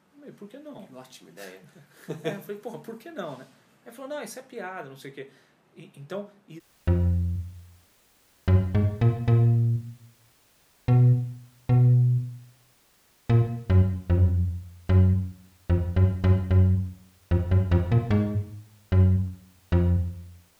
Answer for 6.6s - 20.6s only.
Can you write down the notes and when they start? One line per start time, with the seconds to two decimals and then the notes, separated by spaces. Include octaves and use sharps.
6.87 F2
8.48 F#2
8.75 G#2
9.01 A#2
9.28 A#2
10.88 B2
11.69 B2
13.30 A#2
13.70 F#2
14.10 F2
14.17 F#2
14.25 F2
14.89 F#2
15.70 F2
15.96 F#2
16.24 F#2
16.51 F#2
17.31 F2
17.51 F#2
17.71 F2
17.92 A#2
18.11 G#2
18.92 F#2
19.72 F2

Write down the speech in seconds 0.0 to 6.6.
falei, "Mas por que não? Ótima ideia. É, eu falei, porra, por que não, né? Aí ele falou, não, isso é piada, não sei o quê. E, então,